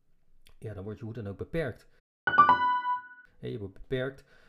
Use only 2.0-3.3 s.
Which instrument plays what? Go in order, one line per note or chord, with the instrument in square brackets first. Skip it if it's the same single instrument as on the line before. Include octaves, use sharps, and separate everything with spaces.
[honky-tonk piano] F#6
D6
B5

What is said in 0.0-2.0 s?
ja, dan word je hoe dan ook beperkt.